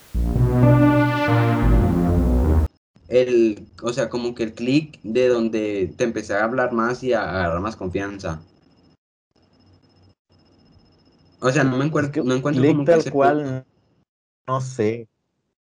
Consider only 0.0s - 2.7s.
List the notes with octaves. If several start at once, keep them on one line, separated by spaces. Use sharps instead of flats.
A#1
B2
D4
A#2
G#1
F2
B1
D#2